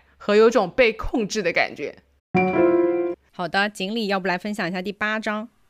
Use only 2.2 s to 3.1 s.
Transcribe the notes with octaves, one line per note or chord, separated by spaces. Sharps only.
F#3 D7
E4 F4 C5